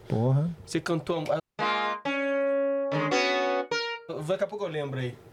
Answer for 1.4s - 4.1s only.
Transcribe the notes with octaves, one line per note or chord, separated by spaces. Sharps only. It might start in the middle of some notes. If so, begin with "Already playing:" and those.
G#3 A#3 F4
C#4
D3 D#3 G#3
B3 C#4 F#4
A#4